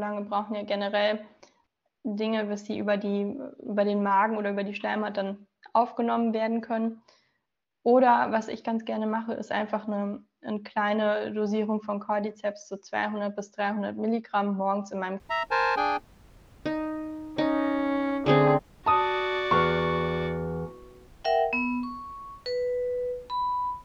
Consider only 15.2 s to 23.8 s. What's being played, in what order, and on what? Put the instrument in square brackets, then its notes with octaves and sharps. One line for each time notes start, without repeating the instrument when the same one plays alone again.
[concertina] E5 A#5
A#4 C5 G#5 A5
D4 G#4 G5 G#5
[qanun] D#4
[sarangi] C#4 [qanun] D#4
[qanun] D3 A3 C4 [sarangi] G#4
[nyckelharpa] F#4 D5 [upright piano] A5 D#6
[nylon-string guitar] E2 [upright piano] C#6
[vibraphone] A#4 E5 F#5 G5
B3
C#6
B4
B5